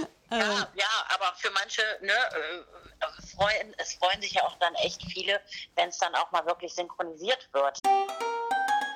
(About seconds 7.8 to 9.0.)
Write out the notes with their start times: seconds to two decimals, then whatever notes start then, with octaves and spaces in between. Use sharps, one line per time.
7.84 G4
8.09 E5
8.20 A#4
8.51 G5
8.68 G#5
8.81 G#5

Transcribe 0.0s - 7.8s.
Ja, äh, ja, aber für manche, ne, äh, freuen, es freuen sich ja auch dann echt viele, wenn es dann auch mal wirklich synchronisiert wird.